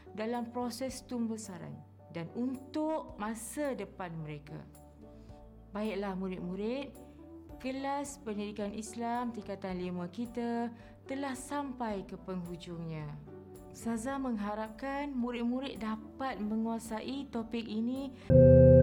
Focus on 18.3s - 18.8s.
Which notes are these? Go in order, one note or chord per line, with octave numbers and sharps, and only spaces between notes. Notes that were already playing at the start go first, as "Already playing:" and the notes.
Already playing: E2 C3 E3 C5